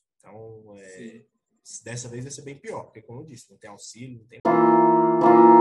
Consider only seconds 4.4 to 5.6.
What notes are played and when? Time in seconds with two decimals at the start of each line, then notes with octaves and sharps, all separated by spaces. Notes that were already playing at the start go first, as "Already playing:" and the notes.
4.45 E3 A#3 F4
5.21 E3 A#3 F4